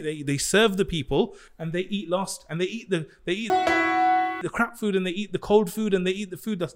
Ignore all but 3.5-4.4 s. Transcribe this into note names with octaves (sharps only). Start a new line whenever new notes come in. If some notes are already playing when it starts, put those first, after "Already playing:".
Already playing: E4 F#4
E4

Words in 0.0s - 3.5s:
They they serve the people and they eat last and they eat the they eat